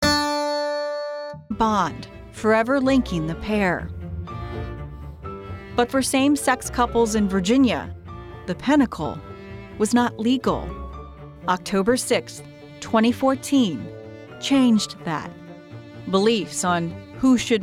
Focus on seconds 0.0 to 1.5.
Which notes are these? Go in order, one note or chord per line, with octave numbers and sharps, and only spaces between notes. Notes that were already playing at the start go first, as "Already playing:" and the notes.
D4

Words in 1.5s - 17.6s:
bond forever linking the pair. But for same sex couples in Virginia, the pinnacle was not legal. October 6, 2014, changed that. Beliefs on who should